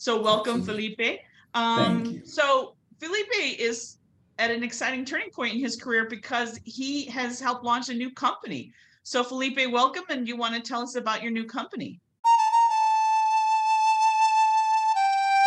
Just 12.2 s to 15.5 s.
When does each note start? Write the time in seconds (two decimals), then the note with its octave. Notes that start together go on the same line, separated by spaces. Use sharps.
12.24 A#5
12.38 A5
12.52 A#5
12.69 A5
14.95 G5